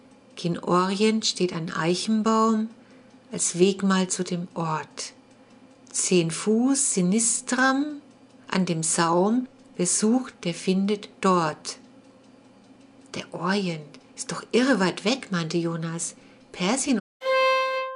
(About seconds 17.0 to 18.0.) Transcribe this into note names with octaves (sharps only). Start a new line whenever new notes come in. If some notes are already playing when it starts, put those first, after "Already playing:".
C5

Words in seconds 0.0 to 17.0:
Gen Orient steht ein Eichenbaum als Wegmal zu dem Ort. Zehn Fuß sinistram an dem Saum, wer sucht, der findet dort. Der Orient ist doch irre weit weg, meinte Jonas. Persien